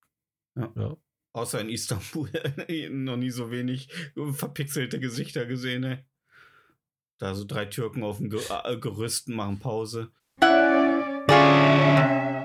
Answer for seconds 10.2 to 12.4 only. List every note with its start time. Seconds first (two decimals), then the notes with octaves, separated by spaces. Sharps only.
10.42 C#4 E4 D5 F#5
11.29 D3 C#4 F4 G#4 C#5 D5 E5
11.97 C3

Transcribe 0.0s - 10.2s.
Ja. ja. außer in Istanbul noch nie so wenig verpixelte Gesichter gesehen, ey. Da so drei Türken auf dem äh, Gerüst machen Pause.